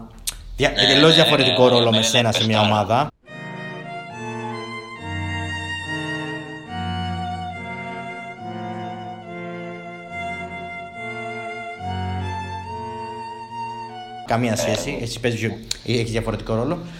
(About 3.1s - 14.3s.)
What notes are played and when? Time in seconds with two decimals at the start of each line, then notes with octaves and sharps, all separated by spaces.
3.26 C3 D#3 F#3 A#3 D#5
3.56 D#5
3.84 F5
4.11 A#2 A3 A5
4.54 C6
4.97 F#2 D#3 A#3 A#5
5.82 C3 D#3 A3
6.68 F#2 F3 A#3 F#5
7.52 C3 F#3 A#3 F5
8.38 A2 F3 A#3 F#5
9.24 A#2 F3 A3 F5
10.09 F2 C#3 F#3 A#3 F5
10.51 F5
10.94 A#2 A3 F5
11.79 F#2 C#3 F#3 A#3 F#5
12.22 A5
12.65 A#2 A3 A#5
13.49 A#2 A3 A#5
13.93 F#5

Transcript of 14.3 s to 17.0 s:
Καμία σχέση. Εσύ παίζεις, έχεις διαφορετικό ρόλο.